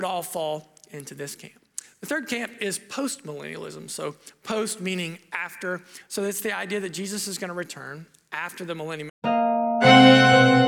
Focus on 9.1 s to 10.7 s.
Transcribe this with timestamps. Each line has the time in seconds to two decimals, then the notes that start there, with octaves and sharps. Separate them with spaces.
9.24 A#3 D#5 F5
9.83 C3 G#3 C4 A4 F#5
10.31 B2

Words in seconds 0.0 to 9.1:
all fall into this camp. The third camp is postmillennialism. So, post meaning after. So, it's the idea that Jesus is going to return after the millennium.